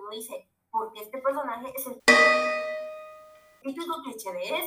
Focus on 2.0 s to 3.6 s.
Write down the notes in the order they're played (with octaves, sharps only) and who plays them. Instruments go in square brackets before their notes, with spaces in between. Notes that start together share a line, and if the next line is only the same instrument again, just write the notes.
[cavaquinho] D#5 [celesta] B6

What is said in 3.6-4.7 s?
típico cliché de